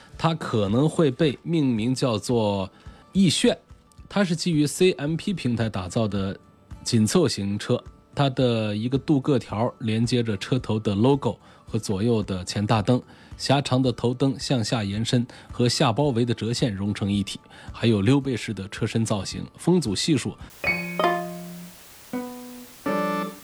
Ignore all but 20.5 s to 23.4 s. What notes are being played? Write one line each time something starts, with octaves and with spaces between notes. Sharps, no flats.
F3 D5 C#7 D#7
F4 D#5
B3
F3 G3 C#4 D4 A4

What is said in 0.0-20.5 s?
它可能会被命名叫做逸炫，它是基于 CMP 平台打造的 紧凑型车，它的一个镀铬条连接着车头的 logo 和左右的前大灯，狭长的头灯向下延伸，和下包围的折线融成一体。还有溜背式的车身造型，风阻系数